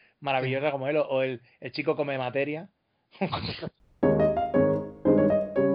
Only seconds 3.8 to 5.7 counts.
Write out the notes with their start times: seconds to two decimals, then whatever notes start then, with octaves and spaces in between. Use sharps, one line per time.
4.03 D#2 D#3 G#3 C#5
4.20 D#5
4.37 F5
4.54 G#2 D#3 G#3 C#5
5.05 G2 D#3 G#3 C5
5.18 C#5
5.30 D#5
5.56 C#3 G3 C#5